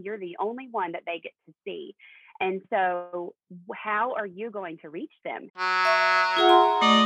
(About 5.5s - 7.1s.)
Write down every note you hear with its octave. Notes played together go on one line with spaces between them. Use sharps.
F#3
E5 C#6
F4 G#4 F#5
A#5 C6
A3 D5 D#5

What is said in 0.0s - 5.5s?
You're the only one that they get to see. And so, how are you going to reach them?